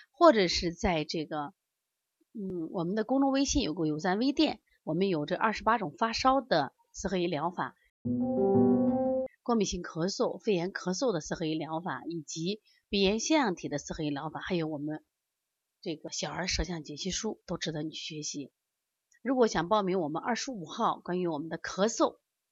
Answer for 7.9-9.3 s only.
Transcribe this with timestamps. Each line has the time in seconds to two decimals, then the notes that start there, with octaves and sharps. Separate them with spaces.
8.05 B2
8.20 C4
8.37 G3
8.54 B2
8.71 C4
8.87 C4
9.05 C4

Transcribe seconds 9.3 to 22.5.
过敏性咳嗽、肺炎咳嗽的四合一疗法，以及鼻炎腺样体的四合一疗法，还有我们这个小儿舌象解析书，都值得你学习。如果想报名我们二十五号关于我们的咳嗽